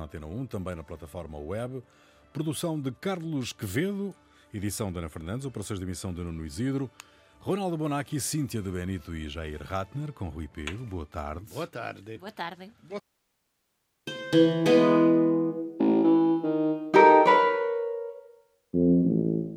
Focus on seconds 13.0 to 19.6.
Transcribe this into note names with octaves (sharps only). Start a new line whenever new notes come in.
C5
E3
E3 G#3 B3
A1
E3
D#3
D#4 G4 A4 A#4
A#4 B4 C#5
F2
A1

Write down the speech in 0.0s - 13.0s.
Antena 1, também na plataforma web. Produção de Carlos Quevedo, edição de Ana Fernandes, operações de emissão de Nuno Isidro, Ronaldo Bonacci, Cíntia de Benito e Jair Ratner, com Rui Pedro. Boa tarde. Boa tarde. Boa tarde. Boa